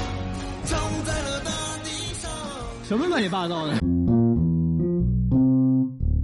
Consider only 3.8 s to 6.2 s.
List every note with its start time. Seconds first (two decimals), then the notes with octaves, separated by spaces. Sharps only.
3.81 F2
4.08 A#2
4.36 E2
4.79 F3
5.00 B1
5.31 C3
6.00 D1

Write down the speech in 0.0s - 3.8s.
照在了大地上。什么乱七八糟的？